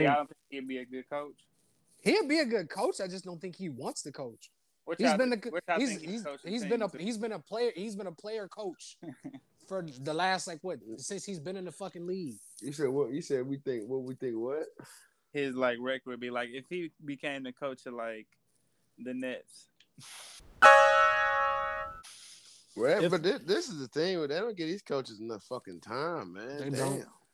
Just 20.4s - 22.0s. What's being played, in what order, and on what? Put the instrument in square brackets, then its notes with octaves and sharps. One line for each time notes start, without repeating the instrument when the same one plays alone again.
[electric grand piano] C#5 D#5 G#5 E6 F#6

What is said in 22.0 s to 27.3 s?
Well, If- but this, this is the thing. They don't get these coaches enough fucking time, man. They Damn. don't.